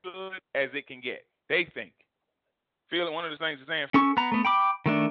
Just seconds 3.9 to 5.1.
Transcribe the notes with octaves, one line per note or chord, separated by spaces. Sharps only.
C#4 A4 C#6
B3 A#5
A3 B3
G5 B5 D6
D#3 A3 D4